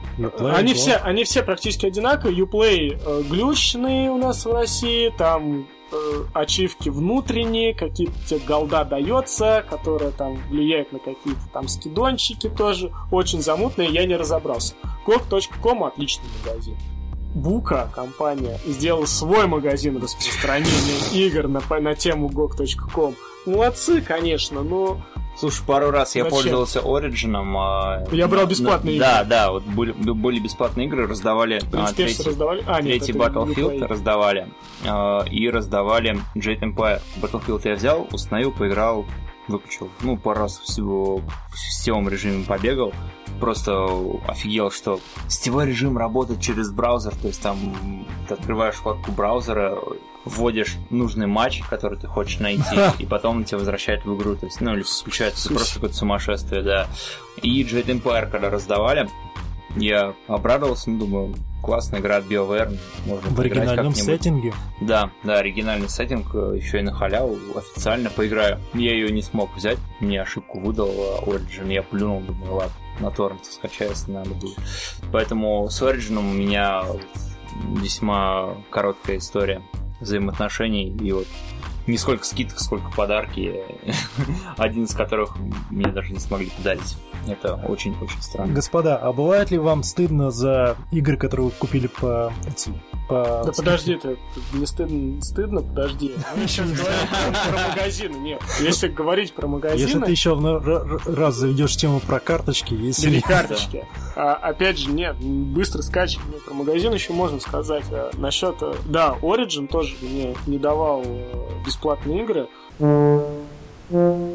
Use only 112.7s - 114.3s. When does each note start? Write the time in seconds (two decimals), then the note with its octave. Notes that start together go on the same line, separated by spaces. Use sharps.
112.82 D3
113.93 F3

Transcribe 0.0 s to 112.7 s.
Uplay, они Go? все, они все практически одинаковые. Uplay э, глючные у нас в России, там э, ачивки внутренние, какие-то голда дается, которая там влияет на какие-то там скидончики тоже. Очень замутные, я не разобрался. GOG.com отличный магазин. Бука, компания, сделала свой магазин распространения игр на, на тему GOG.com. Молодцы, конечно, но Слушай, пару раз я Зачем? пользовался Origin. а, Я брал на- бесплатные Да, да, вот были, были бесплатные игры, раздавали а, третий, раздавали. А, нет, третий Battlefield раздавали. а, и раздавали Jet Empire. Battlefield я взял, установил, поиграл, выключил. Ну, пару раз всего в сетевом режиме побегал. Просто офигел, что сетевой режим работает через браузер, то есть там ты открываешь вкладку браузера, вводишь нужный матч, который ты хочешь найти, и потом он тебя возвращает в игру. То есть, ну, или включается просто какое-то сумасшествие, да. И Jet Empire, когда раздавали, я обрадовался, ну, думаю, классная игра от BioWare, можно В оригинальном сеттинге. Да, да, оригинальный сеттинг, э, еще и на халяву, официально поиграю. Я ее не смог взять, мне ошибку выдал э, Origin, я плюнул, думаю, ладно, на торренте скачаю, если надо будет. Поэтому с Origin у меня весьма короткая история взаимоотношений, и вот не сколько скидок, сколько подарки, один из которых мне даже не смогли подарить. Это очень-очень странно. Господа, а бывает ли вам стыдно за игры, которые вы купили по... по Да подожди, ты не стыдно, стыдно, подожди. Мы сейчас говорим про магазины, нет. Если говорить про Если магазины, ты еще раз заведешь тему про карточки, если... бери карточки. А, опять же, нет, быстро скачивание. Про магазин еще можно сказать. А, насчет, э, да, Origin тоже мне не давал э, бесплатные игры.